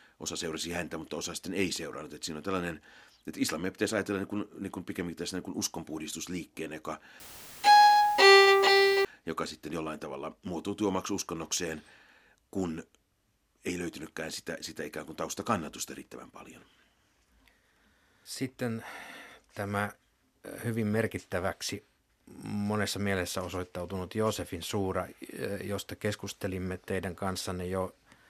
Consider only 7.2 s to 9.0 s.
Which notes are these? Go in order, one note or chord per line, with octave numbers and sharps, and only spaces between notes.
G#5
G4
G4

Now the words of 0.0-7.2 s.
osa seurasi häntä, mutta osa sitten ei seurannut. Että siinä on tällainen, että islamia pitäisi ajatella niin kuin, niin kuin pikemminkin tässä niin kuin uskonpuhdistusliikkeen, joka,